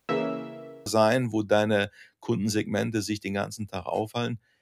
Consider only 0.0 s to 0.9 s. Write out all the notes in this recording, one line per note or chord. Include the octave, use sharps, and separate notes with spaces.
C#3 E3 A#3 E5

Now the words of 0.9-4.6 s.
sein, wo deine Kundensegmente sich den ganzen Tag aufhalten,